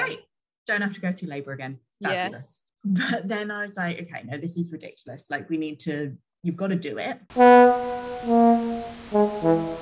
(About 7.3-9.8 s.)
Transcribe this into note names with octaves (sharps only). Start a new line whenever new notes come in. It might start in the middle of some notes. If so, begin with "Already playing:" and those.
B3
A#3
G#3
E3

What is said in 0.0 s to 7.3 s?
great, don't have to go through labor again. Yeah. Fabulous. But then I was like, okay, no, this is ridiculous. Like we need to, you've got to do it.